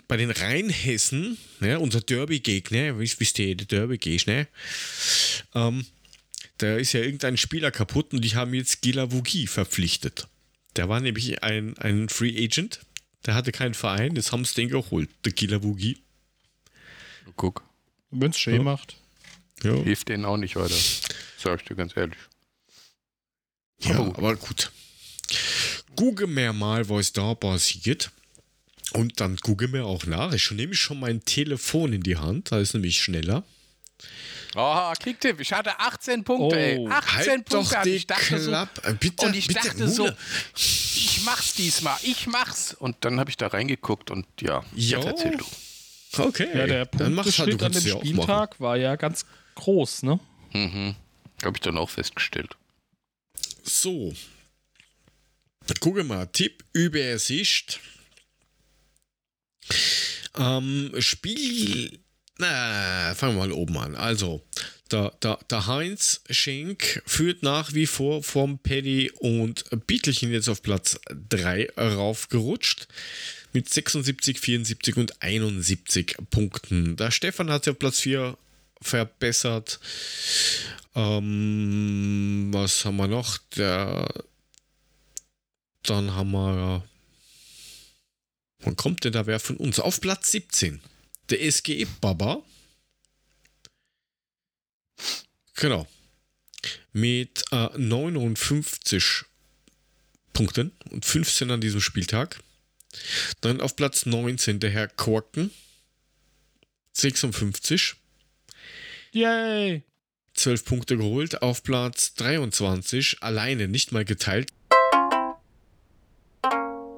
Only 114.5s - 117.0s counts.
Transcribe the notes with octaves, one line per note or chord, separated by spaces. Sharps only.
C5 E5
C#4 F4
C4 E4
C4
A#3 C#4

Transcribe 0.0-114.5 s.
bei den Rheinhessen, ja, unser Derby-Gegner, wisst wisst ihr, der Derby-Gegner, ähm, da ist ja irgendein Spieler kaputt und die haben jetzt Gila Wugi verpflichtet. Der war nämlich ein, ein Free Agent, der hatte keinen Verein, jetzt haben sie den geholt, der Gila Wugi. Guck, Wenn es schön Ja. macht. Ja, hilft denen auch nicht weiter. Sag ich dir ganz ehrlich. Ja, Aber gut. aber gut. Google mir mal, was da passiert. Und dann google mir auch nach. Ich nehme schon mein Telefon in die Hand. Da ist nämlich schneller. Oh, Kicktipp, ich hatte 18 Punkte, ey. Oh. 18 halt Punkte. doch und die ich dachte so, Klappe. Äh, Bitte, und ich bitte, dachte so, Mule. ich mach's diesmal, ich mach's. Und dann habe ich da reingeguckt und ja, Jo. jetzt erzähl du. Okay. Ja, der dann mach's halt. Du an dem ja. Spieltag war ja ganz groß, ne? Mhm. Habe ich dann auch festgestellt. So. Gucke mal. Tipp, Übersicht. Ähm, Spiel. Na, fangen wir mal oben an. Also, der, der, der Heinz Schenk führt nach wie vor vom Paddy und Bietelchen jetzt auf Platz 3 raufgerutscht. Mit 76, 74 und 71 Punkten. Der Stefan hat sich auf Platz 4 verbessert. Ähm, was haben wir noch? Der, dann haben wir. Wann kommt denn da wer von uns? Auf Platz 17. Der SGE Baba. Genau. Mit äh, 59 Punkten und 15 an diesem Spieltag. Dann auf Platz 19 der Herr Korken. 56. Yay! 12 Punkte geholt. Auf Platz 23 alleine, nicht mal geteilt.